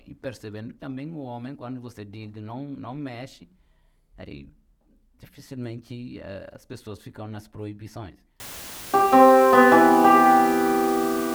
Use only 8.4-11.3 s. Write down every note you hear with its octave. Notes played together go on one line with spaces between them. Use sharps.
G4
C4
B3
E3
G4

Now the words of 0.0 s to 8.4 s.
E percebendo também o homem, quando você diz não, não mexe, aí dificilmente uh, as pessoas ficam nas proibições.